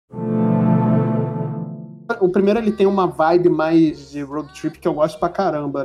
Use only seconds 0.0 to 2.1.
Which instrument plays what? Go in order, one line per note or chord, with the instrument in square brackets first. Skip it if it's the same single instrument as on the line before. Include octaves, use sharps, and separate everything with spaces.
[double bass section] B2 D3 E3 F3 A3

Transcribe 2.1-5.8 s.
O primeiro ele tem uma vibe mais de road trip que eu gosto pra caramba,